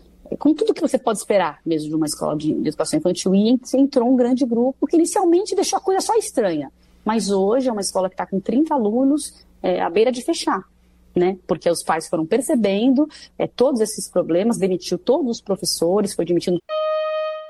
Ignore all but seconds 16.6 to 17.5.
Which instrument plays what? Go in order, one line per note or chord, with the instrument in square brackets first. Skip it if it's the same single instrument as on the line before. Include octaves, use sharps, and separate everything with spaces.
[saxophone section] D#5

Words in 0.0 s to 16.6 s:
com tudo que você pode esperar mesmo de uma escola de, de educação infantil. E entrou um grande grupo que inicialmente deixou a coisa só estranha. Mas hoje é uma escola que está com 30 alunos é, à beira de fechar. Né? Porque os pais foram percebendo é, todos esses problemas, demitiu todos os professores, foi demitindo